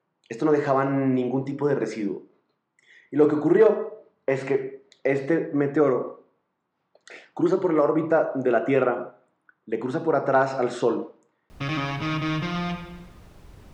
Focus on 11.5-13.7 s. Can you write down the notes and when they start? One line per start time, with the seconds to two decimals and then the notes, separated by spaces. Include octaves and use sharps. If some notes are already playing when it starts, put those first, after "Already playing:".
11.61 C#3
11.69 D#3
11.77 C#3
12.01 D#3
12.22 D#3
12.42 F3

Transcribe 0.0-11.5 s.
Esto no dejaba ningún tipo de residuo. Y lo que ocurrió es que este meteoro cruza por la órbita de la Tierra, le cruza por atrás al Sol,